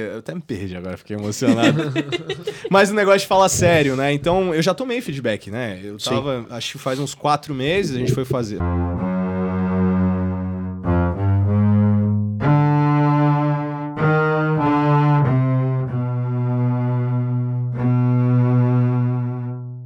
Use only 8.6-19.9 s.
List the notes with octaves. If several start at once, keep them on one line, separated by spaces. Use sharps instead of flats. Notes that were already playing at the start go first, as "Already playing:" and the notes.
Already playing: F2
F#2
F2
G2
G#2
D3
D#3
D3
C3
B2
B2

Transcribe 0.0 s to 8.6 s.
Eu até me perdi agora, fiquei emocionado. Mas o negócio de falar sério, né? Então, eu já tomei feedback, né? Eu Sim. tava, acho que faz uns quatro meses, a gente foi fazer.